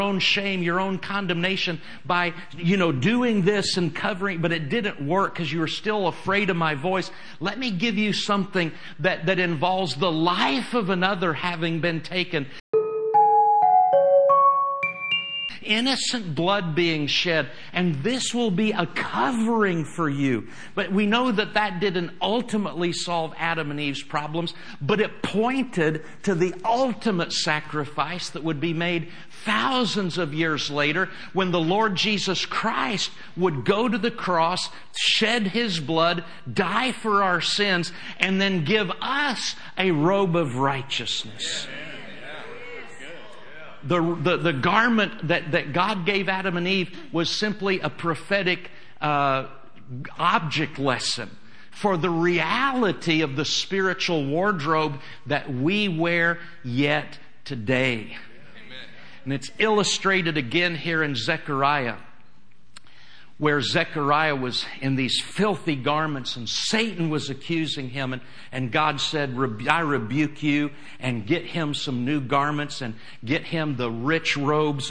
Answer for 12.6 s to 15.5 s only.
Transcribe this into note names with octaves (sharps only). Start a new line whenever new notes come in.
A4
G#5
F#5
C#5
C#6
D7
F7